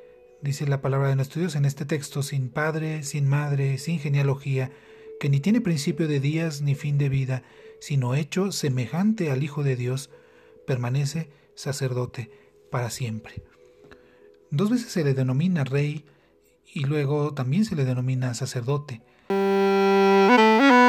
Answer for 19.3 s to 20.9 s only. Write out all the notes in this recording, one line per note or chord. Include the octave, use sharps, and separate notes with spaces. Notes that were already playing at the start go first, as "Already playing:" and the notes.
Already playing: G3
B3
A3
C#4
B3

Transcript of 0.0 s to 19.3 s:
Dice la palabra de nuestro Dios en este texto, sin padre, sin madre, sin genealogía, que ni tiene principio de días ni fin de vida, sino hecho semejante al Hijo de Dios, permanece sacerdote para siempre. Dos veces se le denomina rey y luego también se le denomina sacerdote.